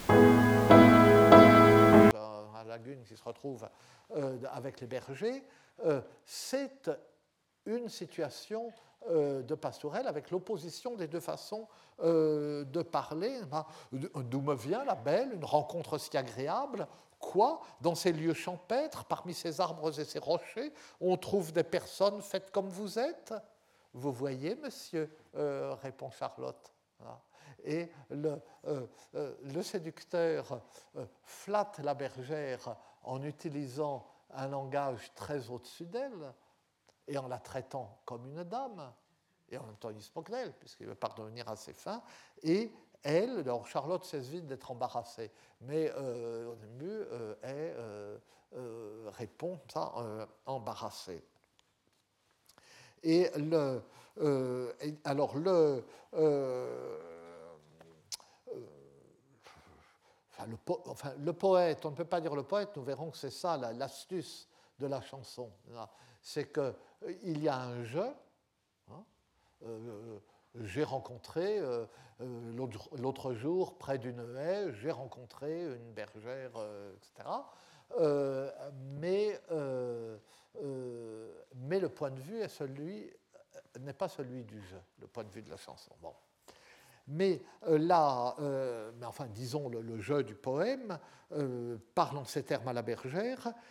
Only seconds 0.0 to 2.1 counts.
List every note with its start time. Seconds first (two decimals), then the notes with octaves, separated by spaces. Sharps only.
0.09 A2 G#3 B3 G#4
0.70 A2 G#3 B3 E4
1.31 A2 G#3 B3 E4
1.93 A2 G#3